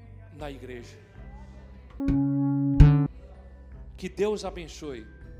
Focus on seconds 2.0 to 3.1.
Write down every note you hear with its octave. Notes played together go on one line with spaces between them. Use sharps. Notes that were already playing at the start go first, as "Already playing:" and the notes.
Already playing: C#4
C#3
D3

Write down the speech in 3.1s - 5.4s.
Que Deus abençoe